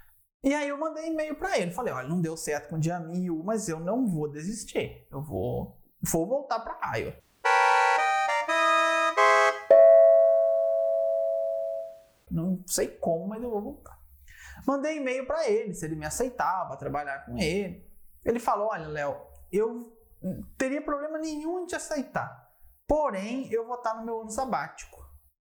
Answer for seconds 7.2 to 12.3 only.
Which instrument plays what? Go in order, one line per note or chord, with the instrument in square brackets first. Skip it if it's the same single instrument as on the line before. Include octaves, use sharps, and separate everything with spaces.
[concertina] A#4 B4 C#5 G5 A5 B5
D#5 G5
D5 F5 A#5
E4 D#5 D#6
G#4 C5 E5 C6 C#6
[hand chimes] C#5 E5